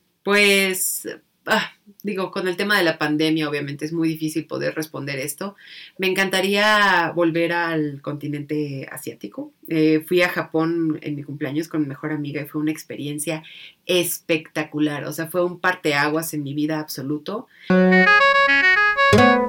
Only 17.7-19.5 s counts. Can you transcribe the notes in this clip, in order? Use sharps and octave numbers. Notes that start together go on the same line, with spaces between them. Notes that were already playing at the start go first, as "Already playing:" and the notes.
Already playing: F#3
F#4
G#4
C#5
C#5
C#4
F#4
G#4
C#5
G#3
B3 C#5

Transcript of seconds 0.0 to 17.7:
Pues ah, digo, con el tema de la pandemia obviamente es muy difícil poder responder esto. Me encantaría volver al continente asiático. Eh, fui a Japón en mi cumpleaños con mi mejor amiga y fue una experiencia espectacular. O sea, fue un parteaguas en mi vida absoluto.